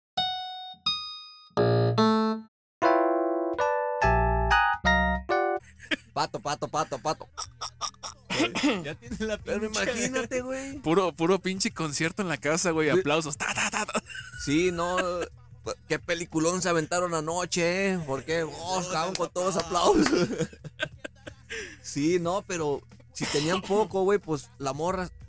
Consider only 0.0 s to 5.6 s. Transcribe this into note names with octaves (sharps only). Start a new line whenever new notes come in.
F#5
D#6
A#1
A3
E4 F4 B4 C#5 E5 G5
B4 D5 A5
A#1 G4 E5 G#5 A5
G5 G#5 A#5 D#6 F#6
C2 F#3 D#5 F5 A#5 A#6
F4 G4 D5 F#5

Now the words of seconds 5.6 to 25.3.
Pato, pato, pato, pato. Ya tiene la Pero pinche- imagínate, güey. Puro, puro pinche concierto en la casa, güey. Aplausos. Ta, ta, ta, ta. Sí, no. Qué peliculón se aventaron anoche, ¿eh? ¿Por qué? Oh, estaban con todos los aplausos. Sí, no, pero si tenían poco, güey, pues la morra